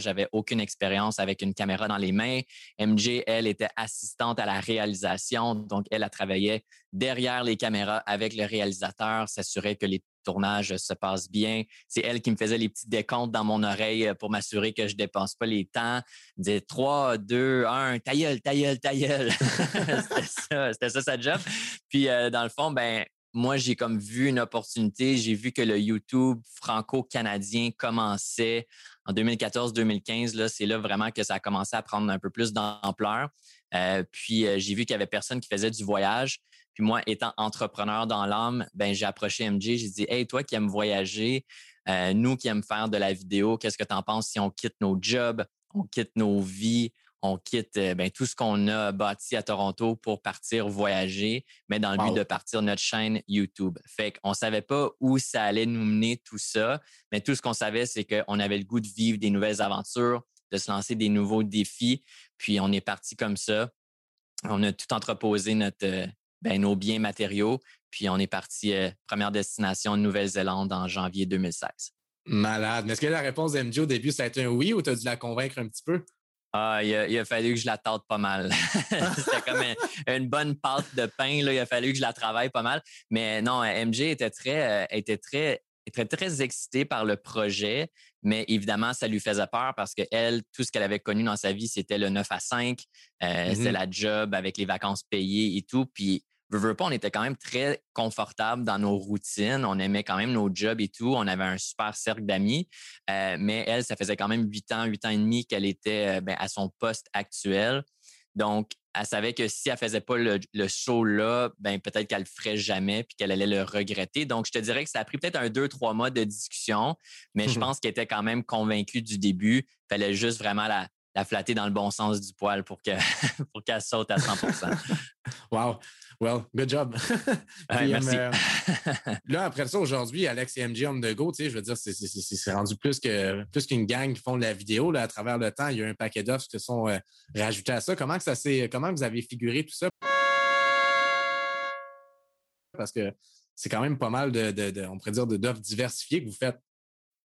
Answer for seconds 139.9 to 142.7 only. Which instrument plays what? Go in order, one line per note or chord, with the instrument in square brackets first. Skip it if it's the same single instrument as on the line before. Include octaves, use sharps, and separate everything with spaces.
[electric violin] C#5 F5